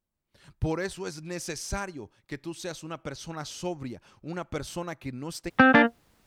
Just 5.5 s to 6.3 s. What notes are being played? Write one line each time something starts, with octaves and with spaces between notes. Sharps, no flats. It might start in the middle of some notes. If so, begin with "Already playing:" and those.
C4
A#3 D4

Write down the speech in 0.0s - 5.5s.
Por eso es necesario que tú seas una persona sobria, una persona que no esté